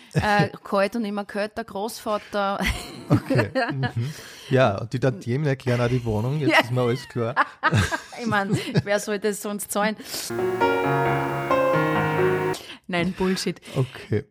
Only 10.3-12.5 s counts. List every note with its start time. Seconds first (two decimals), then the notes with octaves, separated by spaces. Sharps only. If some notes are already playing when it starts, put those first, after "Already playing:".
Already playing: A#2
10.38 F#3
10.61 C#4 A#4
10.84 C#3
11.05 C#2
11.28 C#3
11.50 C#4 C5
11.73 D#3
11.95 G#2
12.18 F#3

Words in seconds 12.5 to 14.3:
Nein, Bullshit. Okay.